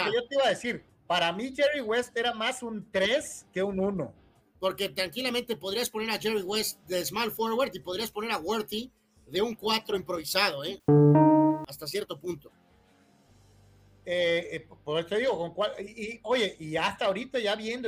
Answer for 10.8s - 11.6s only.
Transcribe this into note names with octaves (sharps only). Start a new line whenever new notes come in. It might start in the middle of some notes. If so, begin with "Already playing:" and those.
D3
D#4